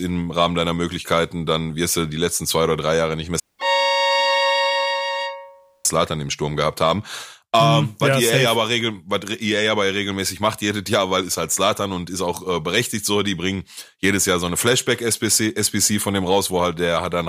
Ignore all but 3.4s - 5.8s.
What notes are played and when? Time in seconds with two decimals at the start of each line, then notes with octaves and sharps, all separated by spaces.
3.62 C#5 A#5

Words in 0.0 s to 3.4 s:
im Rahmen deiner Möglichkeiten, dann wirst du die letzten zwei oder drei Jahre nicht mehr